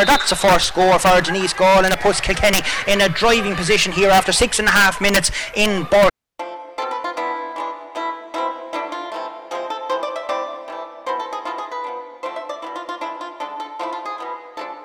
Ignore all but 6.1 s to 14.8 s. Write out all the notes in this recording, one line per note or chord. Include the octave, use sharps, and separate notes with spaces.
F3 A3 D4
B2 G#3 C4 A4
B4
F4
E3 B3 D4 E4
E3 G#3 D4
B2 A3 E4
B2 G#3 C4 E4
B2 A3 D4 E4
F4
C3 E3 A3
C3 F3 G#3 C4 G#4
A4
C3 E3 G#3 C5
D5
E5
D3 A3 C4 E4 D5
C3 E3 A3
B2 G#3 B3 E4 C5
A4
G#4
B2 A3 E4 F4
G#4
B4
F3 B3 D4
D3 F3 A3 C4 C5
E5
D5
B2 B3 E4 D5
F4
F4
E3 G#3 D4 E4
F4
D3 G#3 D4 A4
A4
D3 F3 A3 E4 F4
F4
G#4
B2 B3 E4
F3 G#3 D4 A4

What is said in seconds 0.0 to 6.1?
That's a first score for Denise Gall, and it puts Kilkenny in a driving position here after six and a half minutes in Birr.